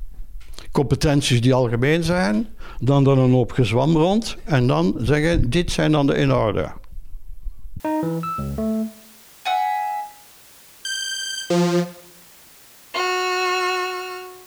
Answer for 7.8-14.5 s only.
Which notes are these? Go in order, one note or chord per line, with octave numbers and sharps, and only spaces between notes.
D#4
E3
E6
C#2
A3
E5 F#5 G#5
G6
F3
F#4 F6